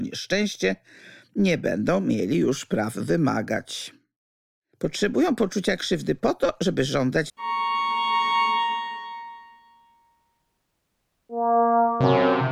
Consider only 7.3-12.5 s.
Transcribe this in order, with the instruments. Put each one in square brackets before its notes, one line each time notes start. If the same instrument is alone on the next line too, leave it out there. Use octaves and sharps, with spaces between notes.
[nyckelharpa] A#5 C#6
[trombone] A#3
[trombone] F#2 [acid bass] C3